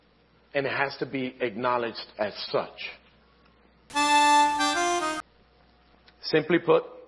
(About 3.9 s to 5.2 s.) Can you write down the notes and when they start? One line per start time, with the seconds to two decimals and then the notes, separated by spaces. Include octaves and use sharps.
3.96 D4 A5
4.59 D4 G5
4.75 F4
5.01 D#4